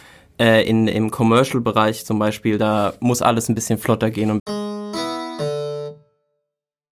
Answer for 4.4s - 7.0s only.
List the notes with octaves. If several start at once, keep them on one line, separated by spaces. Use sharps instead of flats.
G#3
B3 E4
D3